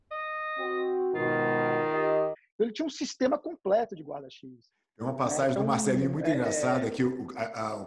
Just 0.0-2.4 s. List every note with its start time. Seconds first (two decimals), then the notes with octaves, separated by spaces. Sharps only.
0.11 D#5
0.59 C4 F#4
1.15 G#2 B2 D#3 F4
1.93 G4 D#5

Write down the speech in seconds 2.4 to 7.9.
Ele tinha um sistema completo de guarda-X. Tem uma passagem é, então, do Marcelinho muito é, engraçada que o, a, a, o